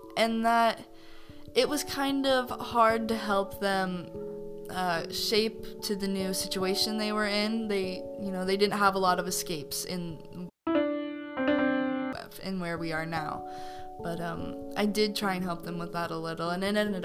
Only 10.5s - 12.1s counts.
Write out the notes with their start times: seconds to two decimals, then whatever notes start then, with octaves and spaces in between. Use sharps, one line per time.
10.67 E4
10.75 D4
11.37 C4
11.48 D4
11.58 C4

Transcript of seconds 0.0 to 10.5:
and that it was kind of hard to help them uh, shape to the new situation they were in. They, you know, they didn't have a lot of escapes in